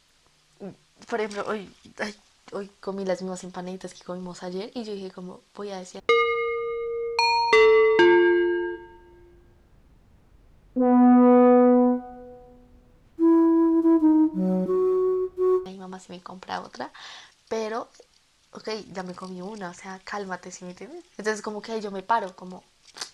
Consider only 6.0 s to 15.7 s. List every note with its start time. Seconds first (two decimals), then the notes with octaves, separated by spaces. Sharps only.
6.09 A#4
7.19 A#5
7.53 A4
7.99 F4
10.78 B3
13.19 E4
13.83 E4
14.01 D#4
14.34 F#3
14.67 F#4
15.38 F#4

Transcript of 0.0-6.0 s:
por ejemplo, hoy, ay, hoy comí las mismas empanaditas que comimos ayer y yo dije como, voy a decir